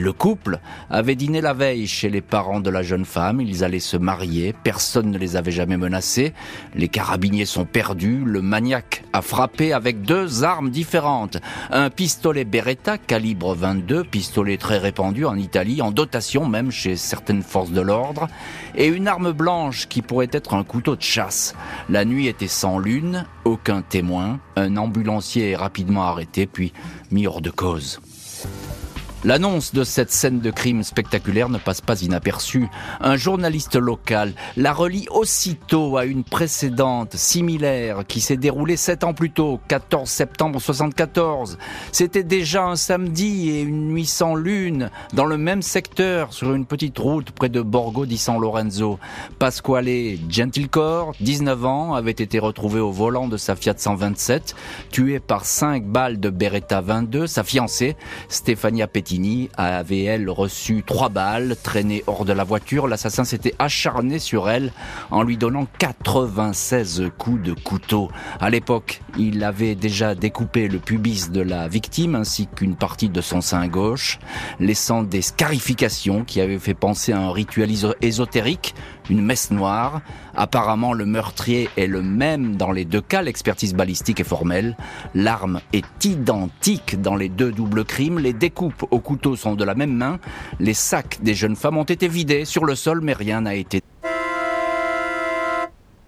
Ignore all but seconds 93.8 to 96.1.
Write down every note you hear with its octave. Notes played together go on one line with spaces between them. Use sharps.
E4 F4 C5 E5 F5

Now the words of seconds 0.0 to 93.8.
Le couple avait dîné la chez les parents de la jeune femme, ils allaient se marier, personne ne les avait jamais menacés, les carabiniers sont perdus, le maniaque a frappé avec deux armes différentes. Un pistolet Beretta calibre 22, pistolet très répandu en Italie, en dotation même chez certaines forces de l'ordre, et une arme blanche qui pourrait être un couteau de chasse. La nuit était sans lune, aucun témoin, un ambulancier est rapidement arrêté puis mis hors de cause. L'annonce de cette scène de crime spectaculaire ne passe pas inaperçue. Un journaliste local la relie aussitôt à une précédente similaire qui s'est déroulée sept ans plus tôt, 14 septembre 74. C'était déjà un samedi et une nuit sans lune dans le même secteur sur une petite route près de Borgo di San Lorenzo. Pasquale Gentilcore, 19 ans, avait été retrouvé au volant de sa Fiat 127, tué par cinq balles de Beretta 22. Sa fiancée, Stefania Petit avait, elle, reçu trois balles, traînées hors de la voiture. L'assassin s'était acharné sur elle en lui donnant 96 coups de couteau. À l'époque, il avait déjà découpé le pubis de la victime ainsi qu'une partie de son sein gauche, laissant des scarifications qui avaient fait penser à un rituel ésotérique, une messe noire. Apparemment, le meurtrier est le même dans les deux cas, l'expertise balistique est formelle. L'arme est identique dans les deux doubles crimes, les découpes au couteaux sont de la même main. Les sacs des jeunes femmes ont été vidés sur le sol, mais rien n'a été